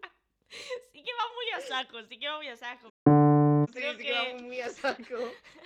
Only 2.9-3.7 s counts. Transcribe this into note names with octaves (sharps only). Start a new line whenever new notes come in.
D3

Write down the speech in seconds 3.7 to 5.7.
Sí, Creo sí que... que vamos muy a saco.